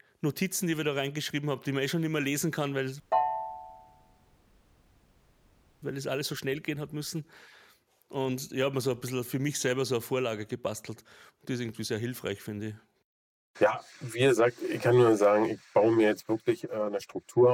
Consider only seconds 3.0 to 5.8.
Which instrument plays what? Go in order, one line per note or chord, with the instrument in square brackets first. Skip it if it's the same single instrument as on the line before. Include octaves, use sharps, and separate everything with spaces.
[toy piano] E5 F#5 A5 C6